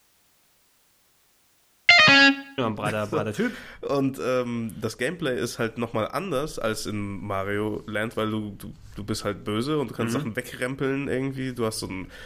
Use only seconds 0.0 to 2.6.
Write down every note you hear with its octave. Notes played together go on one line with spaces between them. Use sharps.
F5
D#5
C#4